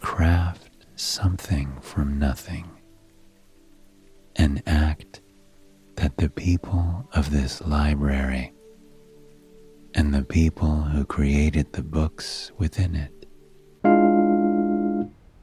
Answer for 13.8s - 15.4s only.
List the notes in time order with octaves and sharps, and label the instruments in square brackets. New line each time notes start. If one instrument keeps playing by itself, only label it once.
[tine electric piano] G#3 D4 E4 F4 F5